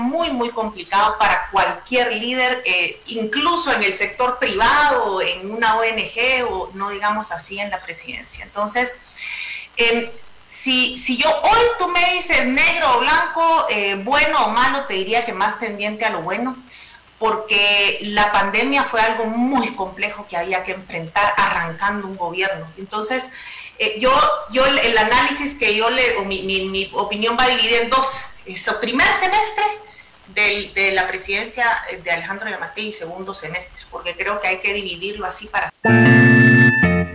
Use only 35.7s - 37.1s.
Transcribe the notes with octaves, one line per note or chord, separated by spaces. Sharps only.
A#2 A3 A5
C3
F2 A4 D#5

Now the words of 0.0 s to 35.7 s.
muy, muy complicado para cualquier líder, eh, incluso en el sector privado, en una ONG o no digamos así en la presidencia. Entonces, eh, si, si, yo hoy tú me dices negro o blanco, eh, bueno o malo, te diría que más tendiente a lo bueno porque la pandemia fue algo muy complejo que había que enfrentar arrancando un gobierno. Entonces, eh, yo, yo el análisis que yo le, mi, mi, mi opinión va dividida en dos. Eso, primer semestre de la presidencia de Alejandro Yamatei y segundo semestre, porque creo que hay que dividirlo así para